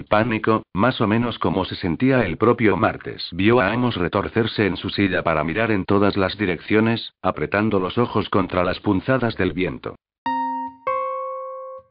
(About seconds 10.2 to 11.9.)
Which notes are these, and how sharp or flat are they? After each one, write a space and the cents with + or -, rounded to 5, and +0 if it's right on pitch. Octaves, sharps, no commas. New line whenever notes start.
C4 +0 A#5 +0
C5 +0 C#6 +0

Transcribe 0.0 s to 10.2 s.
pánico, más o menos como se sentía el propio Martes. Vio a Amos retorcerse en su silla para mirar en todas las direcciones, apretando los ojos contra las punzadas del viento.